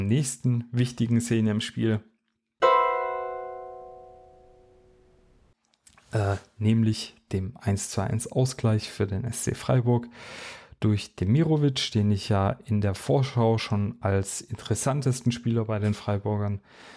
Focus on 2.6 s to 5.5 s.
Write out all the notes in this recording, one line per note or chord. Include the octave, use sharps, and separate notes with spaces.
F#4 B4 C5 E5 F#5